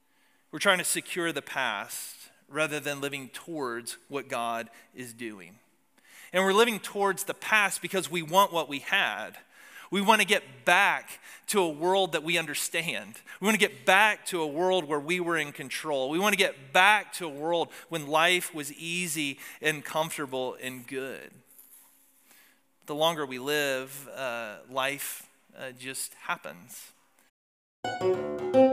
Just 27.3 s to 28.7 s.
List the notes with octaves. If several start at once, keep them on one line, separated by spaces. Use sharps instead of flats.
F#5
F#3
D2
D2
C4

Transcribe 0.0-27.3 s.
We're trying to secure the past rather than living towards what God is doing. And we're living towards the past because we want what we had we want to get back to a world that we understand. We want to get back to a world where we were in control. We want to get back to a world when life was easy and comfortable and good. The longer we live, uh, life uh, just happens.